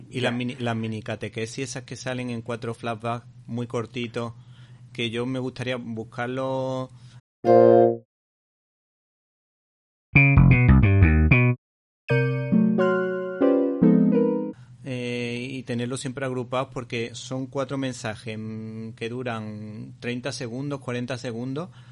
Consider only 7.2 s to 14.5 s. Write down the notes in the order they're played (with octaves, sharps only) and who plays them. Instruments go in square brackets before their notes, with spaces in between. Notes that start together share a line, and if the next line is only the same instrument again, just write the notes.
[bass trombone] A#2 [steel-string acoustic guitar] F4 C5
[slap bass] C#3
F1
B2
C2
G2
D#2
B2
[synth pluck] C3 A#4 D5 G6 C#7 D#7
F#3 A3
F#4 C#5 C6 F6 F#6
C#4 F4 G4 B4 C5 D5
F3 G#3 B3 C4 D#4 A4
A#4 B4